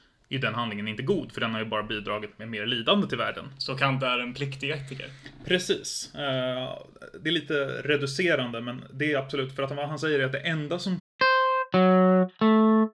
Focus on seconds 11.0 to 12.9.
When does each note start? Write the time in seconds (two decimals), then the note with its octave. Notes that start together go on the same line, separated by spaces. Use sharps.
11.21 C5
11.74 F#3
12.41 A3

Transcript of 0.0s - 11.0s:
är den handlingen inte god, för den har ju bara bidragit med mer lidande till världen. Så Kant är en pliktig etiker. Precis. Eh, Det är lite reducerande, men det är absolut för att vad han säger är att det enda som